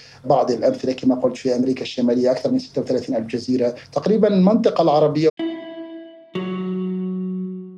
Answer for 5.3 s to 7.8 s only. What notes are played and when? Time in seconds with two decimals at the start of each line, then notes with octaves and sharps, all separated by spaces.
5.39 E4
6.35 F#3